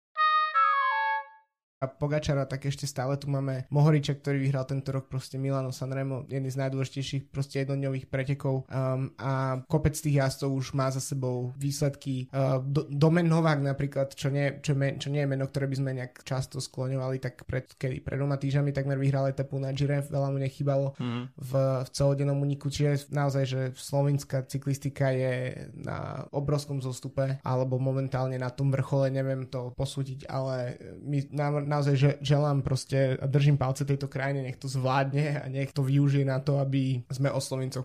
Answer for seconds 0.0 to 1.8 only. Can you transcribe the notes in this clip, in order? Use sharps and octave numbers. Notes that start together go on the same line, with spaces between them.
D#5 D#6
C#5 E6
D#6
C#6
C6
A5